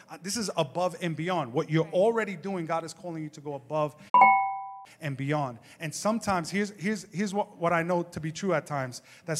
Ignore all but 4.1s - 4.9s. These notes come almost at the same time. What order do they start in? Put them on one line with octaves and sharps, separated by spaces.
B5 A#5 G5